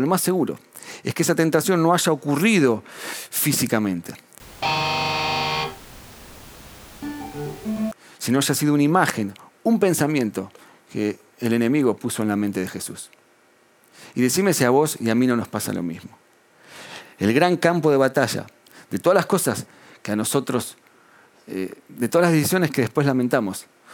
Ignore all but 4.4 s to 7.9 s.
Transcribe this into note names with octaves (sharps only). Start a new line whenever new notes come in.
G4 A#4
D4
G5
D3
G4
A3
A3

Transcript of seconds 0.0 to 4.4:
más seguro es que esa tentación no haya ocurrido físicamente,